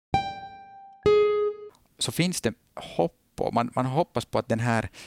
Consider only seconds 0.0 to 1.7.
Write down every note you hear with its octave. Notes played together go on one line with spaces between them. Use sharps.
G5
G#4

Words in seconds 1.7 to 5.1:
så finns det hopp och man, man hoppas på att den här